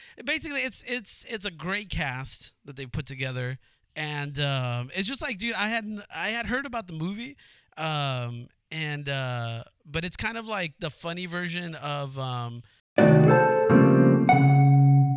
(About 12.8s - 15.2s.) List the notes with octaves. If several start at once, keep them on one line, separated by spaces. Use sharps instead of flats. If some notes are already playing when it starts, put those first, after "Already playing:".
C2 D#3 F#3 A3 F#4 D5
G#4 A4 C5 A5
C#3 F3 G3 A3 A#3 C4
C#3 F#5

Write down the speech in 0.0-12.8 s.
Basically, it's it's it's a great cast that they put together, and um, it's just like, dude, I had I had heard about the movie, um, and uh, but it's kind of like the funny version of um